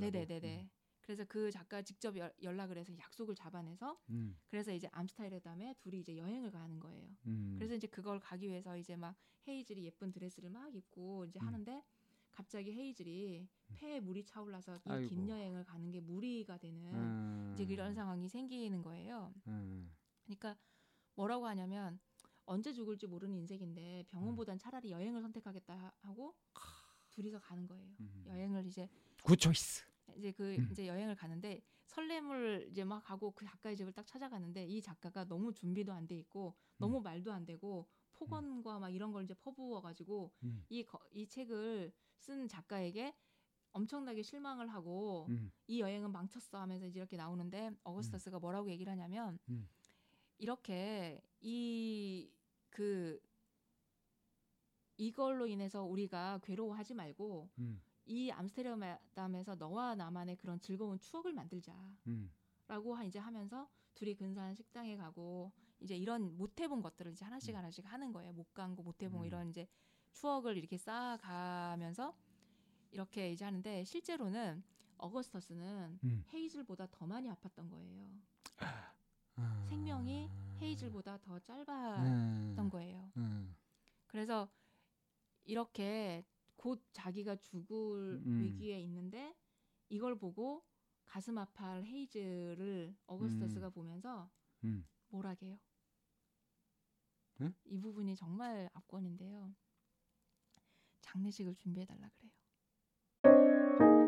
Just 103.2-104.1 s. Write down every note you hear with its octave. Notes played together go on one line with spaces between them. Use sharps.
C4 D4 C#5 D#5
A#3 D#4 G#4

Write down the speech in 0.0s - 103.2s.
네네네네. 그래서 그 작가 직접 연- 연락을 해서 약속을 잡아내서 음. 그래서 이제 암스타르담에 둘이 이제 여행을 가는 거예요. 음. 그래서 이제 그걸 가기 위해서 이제 막 헤이즐이 예쁜 드레스를 막 입고 이제 음. 하는데 갑자기 헤이즐이 폐에 물이 차올라서 이. 긴 여행을 가는 게 무리가 되는 음. 이제 그런 상황이 생기는 거예요. 음. 그러니까 뭐라고 하냐면 언제 죽을지 모르는 인생인데 병원보단 차라리 여행을 선택하겠다 하고 둘이서 가는 거예요. 음. 여행을 이제 Good choice. 이제 그 음. 이제 여행을 가는데 설렘을 이제 막 하고 그 작가의 집을 딱 찾아가는데 이 작가가 너무 준비도 안 돼 있고 너무 말도 안 되고 폭언과 막 이런 걸 이제 퍼부어 가지고 음. 이이 책을 쓴 작가에게 엄청나게 실망을 하고 음. 이 여행은 망쳤어 하면서 이제 이렇게 나오는데 어거스터스가 뭐라고 얘기를 하냐면 음. 이렇게 이 그 이걸로 인해서 우리가 괴로워하지 말고 음. 이 암스테르담에서 너와 나만의 그런 즐거운 추억을 만들자. 음. 라고 이제 하면서 둘이 근사한 식당에 가고 이제 이런 못 해본 것들을 이제 하나씩 음. 하나씩 하는 거예요. 못 간 거 못 해본 거 음. 이런 이제 추억을 이렇게 쌓아가면서 이렇게 이제 하는데 실제로는 어거스터스는 음. 헤이즐보다 더 많이 아팠던 거예요. 아. 생명이 헤이즐보다 더 짧았던 음. 거예요. 음. 그래서 이렇게 곧 자기가 죽을 음. 위기에 있는데 이걸 보고 가슴 아파할 헤이즐을 어거스터스가 보면서 음. 뭐라게요? 네? 이 부분이 정말 압권인데요. 장례식을 준비해 달라 그래요.